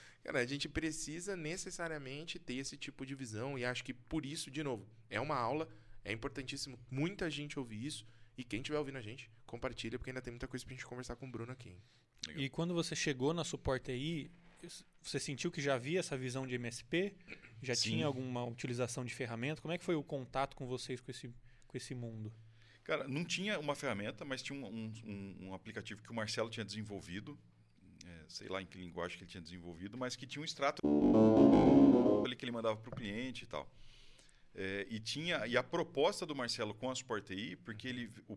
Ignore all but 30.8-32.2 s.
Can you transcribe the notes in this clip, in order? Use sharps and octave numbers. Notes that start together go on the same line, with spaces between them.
D2
G1
A2
C#2
G#1
C#2
B2
G#2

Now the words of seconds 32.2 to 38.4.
ali que ele mandava para o cliente e tal. É, e tinha e a proposta do Marcelo com a Sport TI, porque ele, o